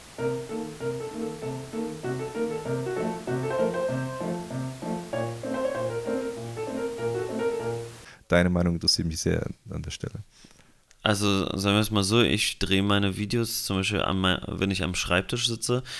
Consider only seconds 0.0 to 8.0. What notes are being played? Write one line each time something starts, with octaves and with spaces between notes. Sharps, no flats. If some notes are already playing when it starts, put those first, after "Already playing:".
C3 A#4
D#3 A#3 A4
C3 A#4
A4
D#3 A#3
A4
C3 A4
D#3 A#3 A4
C3 F#4
A4
D#3 A#3 A#4
A4
C3 A#4
F#4
F3 A3 A4
C3 F#4
A4
C5
F3 A3 A#4
C5
C3
F3 A3
C3
F3 A3
A#2 C#5
A3 C4
C5
C#5
A#2 C5
A#4
A3 C4 A#4
A#4
A#2
A4
A3 C4
A#4
A#2 A#4
F#4
A4
A3 C4
A#4
A4
A#2 A#4